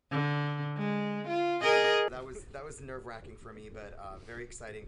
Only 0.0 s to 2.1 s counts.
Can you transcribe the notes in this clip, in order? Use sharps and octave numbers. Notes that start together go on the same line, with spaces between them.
D3
G#3
F4
G#4 A#4 D#5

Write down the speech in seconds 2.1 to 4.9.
that was that was nerve wracking for me, but uh, very exciting